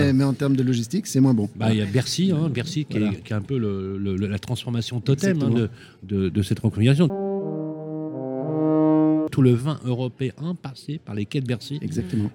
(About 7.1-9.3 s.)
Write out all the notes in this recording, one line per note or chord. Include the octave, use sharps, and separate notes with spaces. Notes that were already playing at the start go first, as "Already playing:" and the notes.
Already playing: G3
D#3
D#3
C3
D#3